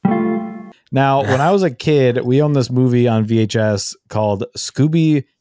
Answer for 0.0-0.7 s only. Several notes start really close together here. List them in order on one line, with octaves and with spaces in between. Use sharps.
G3 A3 F4